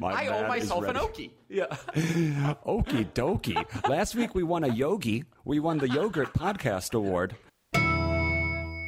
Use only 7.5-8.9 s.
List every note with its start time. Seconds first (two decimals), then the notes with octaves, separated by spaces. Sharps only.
7.74 E2 A#2 D3 F#3 E4 E5 C#7